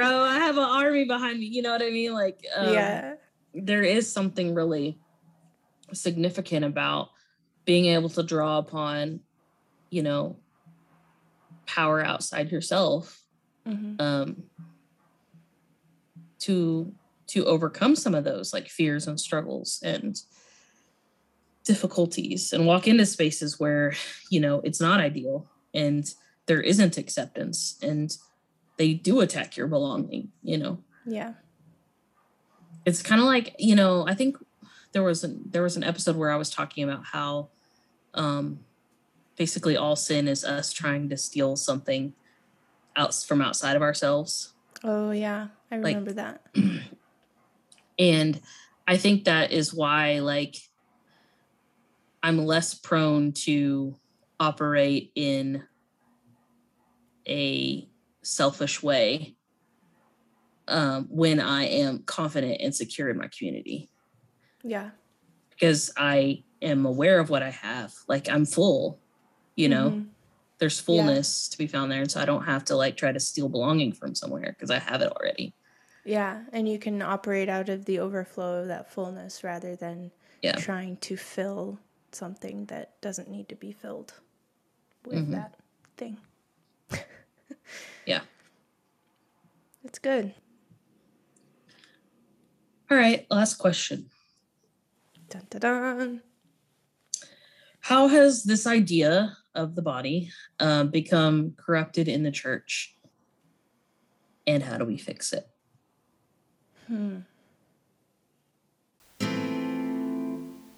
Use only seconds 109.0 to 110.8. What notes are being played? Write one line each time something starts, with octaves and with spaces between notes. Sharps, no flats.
E3 F3 A3 C4